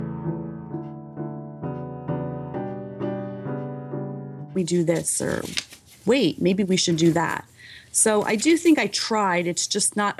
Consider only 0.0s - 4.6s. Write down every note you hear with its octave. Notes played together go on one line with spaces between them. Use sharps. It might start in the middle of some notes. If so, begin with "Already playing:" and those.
Already playing: E2 C#3 E3 A3
E2 C#3 E3 A3
D3 A3 E4
D3 A3 E4
E2 C#3 F#3 B3 D4
E2 C#3 F#3 B3 D4
B2 G3 D4 G4
B2 G3 D4 G4
C#3 G3 B3 D4
C#3 G3 B3 D4
D3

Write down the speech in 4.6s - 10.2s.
we do this? Or wait, maybe we should do that. So I do think I tried. It's just not